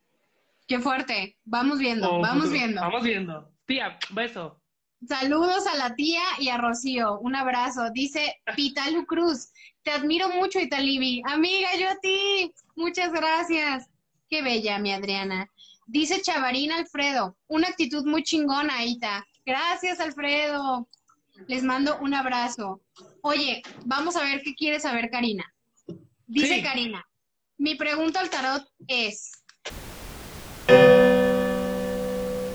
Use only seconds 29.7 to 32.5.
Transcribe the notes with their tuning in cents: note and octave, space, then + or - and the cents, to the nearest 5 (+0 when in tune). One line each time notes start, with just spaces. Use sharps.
G3 -40 B3 +20 F4 +0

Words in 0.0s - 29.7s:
Qué fuerte. Vamos viendo, vamos viendo. Vamos viendo. Tía, beso. Saludos a la tía y a Rocío. Un abrazo. Dice Pitalu Cruz. Te admiro mucho, Italibi. Amiga, yo a ti. Muchas gracias. Qué bella, mi Adriana. Dice Chavarín Alfredo, una actitud muy chingona, Ita. Gracias, Alfredo. Les mando un abrazo. Oye, vamos a ver qué quiere saber Karina. Dice Karina, mi pregunta al tarot es,